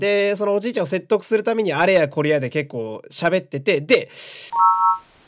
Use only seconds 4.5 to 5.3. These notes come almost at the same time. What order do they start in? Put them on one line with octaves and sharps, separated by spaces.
A#5 C#6 E6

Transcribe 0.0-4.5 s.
で、そのおじいちゃんを説得するためにあれやこれやで結構喋ってて、で、